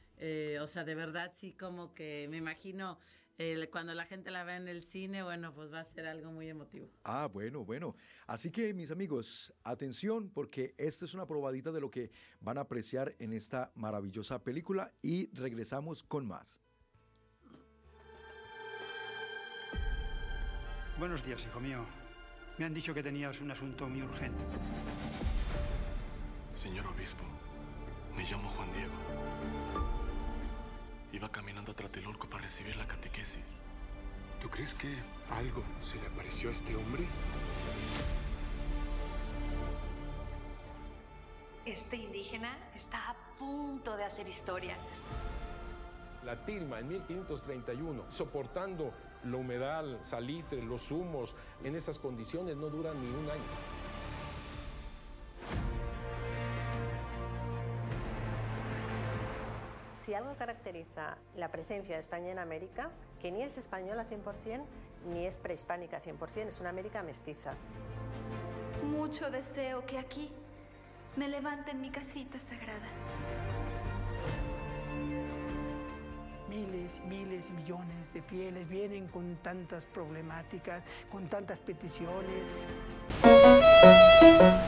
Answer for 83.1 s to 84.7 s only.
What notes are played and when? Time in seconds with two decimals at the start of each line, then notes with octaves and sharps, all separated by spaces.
83.24 A#3 C#5
83.44 B3
83.63 E5
83.83 F#3
84.21 E4
84.40 F#3